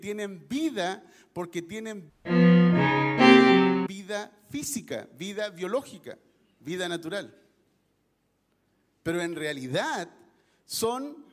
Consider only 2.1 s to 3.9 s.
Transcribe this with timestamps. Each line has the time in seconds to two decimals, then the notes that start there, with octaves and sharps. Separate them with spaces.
2.26 F3 B3
2.72 C#3 D#4
3.17 A#3 C4 G4
3.49 F#3